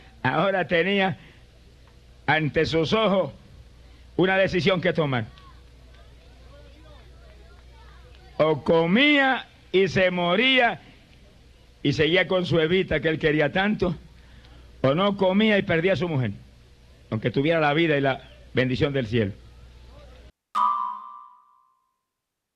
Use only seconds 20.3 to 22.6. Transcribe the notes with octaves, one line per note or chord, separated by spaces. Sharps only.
B5 C6 D6 D#6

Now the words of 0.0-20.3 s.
ahora tenía ante sus ojos una decisión que tomar. O comía y se moría y seguía con su evita que él quería tanto, o no comía y perdía a su mujer, aunque tuviera la vida y la bendición del cielo.